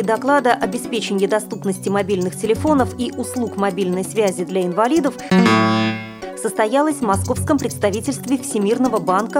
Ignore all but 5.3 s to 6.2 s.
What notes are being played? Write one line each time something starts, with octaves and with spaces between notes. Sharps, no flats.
F#3
A#3
A2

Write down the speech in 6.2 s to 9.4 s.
состоялась в московском представительстве Всемирного банка